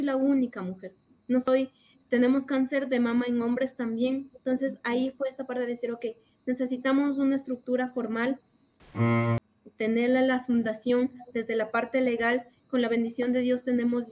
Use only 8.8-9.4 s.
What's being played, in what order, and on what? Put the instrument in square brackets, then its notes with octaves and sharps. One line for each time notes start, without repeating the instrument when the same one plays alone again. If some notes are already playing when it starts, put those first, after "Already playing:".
[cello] A#2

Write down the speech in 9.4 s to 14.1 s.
tenerla la fundación desde la parte legal. Con la bendición de Dios tenemos